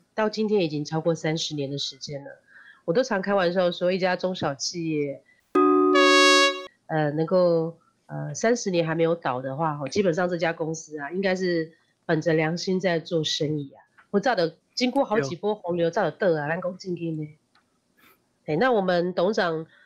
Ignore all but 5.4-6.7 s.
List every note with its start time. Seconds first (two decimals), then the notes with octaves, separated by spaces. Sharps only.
5.55 D4 F#4 D#6
5.95 C#5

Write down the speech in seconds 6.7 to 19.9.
呃，能够呃三十年还没有倒的话，基本上这家公司啊，应该是本着良心在做生意啊。我照的经过好几波洪流，照的得啊，能够进去呢。哎，那我们董事长